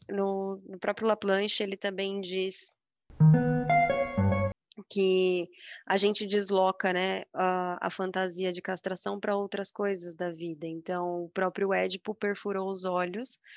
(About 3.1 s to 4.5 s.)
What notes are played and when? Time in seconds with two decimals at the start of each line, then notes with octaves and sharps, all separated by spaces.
3.20 D#3
3.34 B3
3.70 F5
3.90 C#5
4.18 G2
4.32 C#5